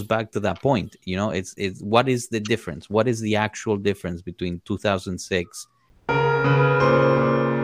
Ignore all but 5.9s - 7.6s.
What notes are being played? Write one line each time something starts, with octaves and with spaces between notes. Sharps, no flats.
C#3 A#4
C#3 B4
A#2 C5
A#2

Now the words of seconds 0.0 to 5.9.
back to that point. You know, it's it's what is the difference? What is the actual difference between 2006